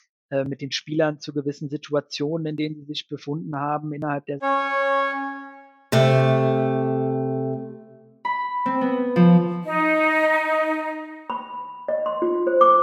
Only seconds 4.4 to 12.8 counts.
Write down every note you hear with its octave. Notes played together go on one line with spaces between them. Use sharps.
C#4 C#5
C3 A3
B5
C4
B3
F3
D#4
B5
D#5
C6
F4
C5
D6